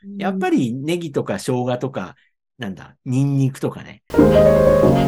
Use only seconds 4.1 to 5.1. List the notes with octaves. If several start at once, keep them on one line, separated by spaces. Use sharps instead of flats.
A#4
D#2 D#3 G#3 C5
D#5
C#5
C5
C#5
C#3 F#3 A#3 D#5